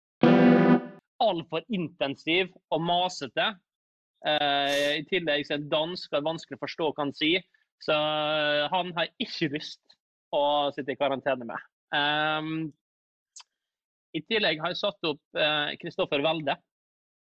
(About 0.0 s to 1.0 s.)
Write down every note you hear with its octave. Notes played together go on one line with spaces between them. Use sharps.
E3 F3 G3 B3